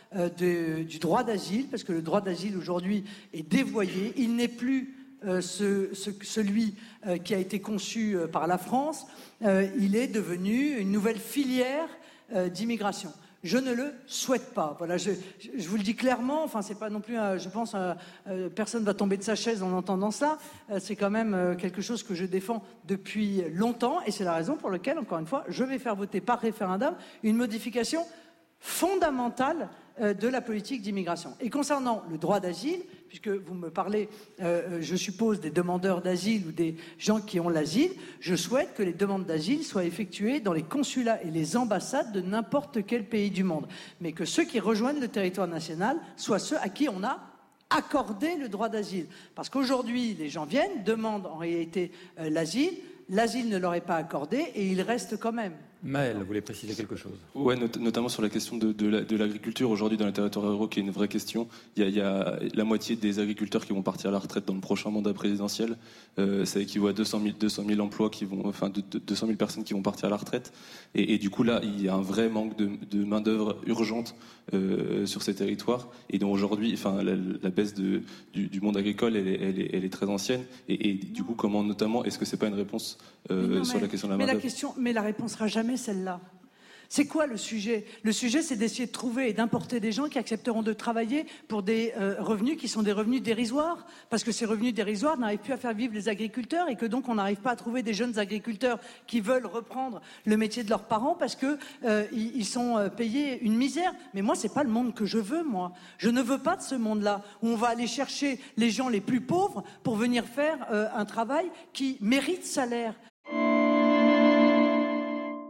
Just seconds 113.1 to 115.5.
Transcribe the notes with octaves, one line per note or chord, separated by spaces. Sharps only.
A#3 D4 E4 C6